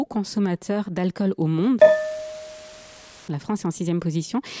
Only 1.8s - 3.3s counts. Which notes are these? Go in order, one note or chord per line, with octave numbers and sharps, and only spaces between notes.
D#5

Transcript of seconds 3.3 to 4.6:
La France est en sixième position.